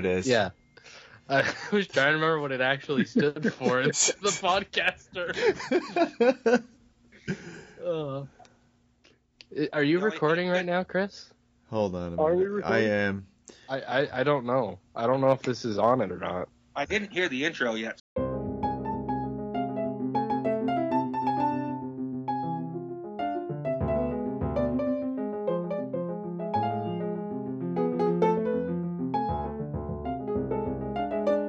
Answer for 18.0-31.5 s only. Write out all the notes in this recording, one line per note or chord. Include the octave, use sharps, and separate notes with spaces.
C2 C5
G#3
C2
C2 G#5
G#3
A5
C2
C3 G#5
G#3
G#3
C3 F5
G#3
E5
C3
C3
A3 G#5
C3 G#5
A3 E5
C3
F5
E4
C3 A5
C3
A5
C3 G#5
D4 A5
C3
C3
C3
C3
C3
C3 G#5
E3
C3
F4
F4
G#3
D4 F5
F4
D3
C3 E5
D2
E5
B3
G#3
C3
D2
B2 D5
C4
D5
C4
C4
G#3
G#3
F3 C5
G#3
D5
C3
F3 C5
G#3
F3
G#3 E5
A2 G#5
F5
G#3
F3
G#3
G#3
C3
C3
F3
B3 G#4
F3
G#4
F3
A3 A4
A3
B4
F2
F3
F3
C3
A3 G#5
D2
A3
D3
D2
D2
C3 F5
G#3
G#4
C2
G#3 A4
C2
G#3
D4 F5
G#3 E5
D4 D5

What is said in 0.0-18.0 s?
is. Yeah. I was trying to remember what it actually stood for. It's the podcaster. Uh, are you No, recording right now, Chris? Hold on a Are we recording? I am. I, I, I don't know. I don't know if this is on it or not. I didn't hear the intro yet,